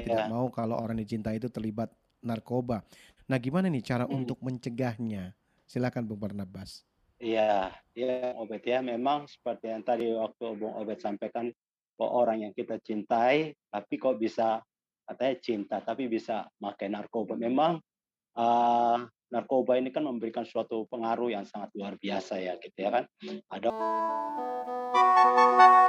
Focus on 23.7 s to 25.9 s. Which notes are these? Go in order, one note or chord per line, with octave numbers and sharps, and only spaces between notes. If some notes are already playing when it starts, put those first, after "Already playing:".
Already playing: A3
E4
D4
B3
B3
F#4 B5 D6
A5 C#6
B3
A5 C#6
F#4
F#5 A5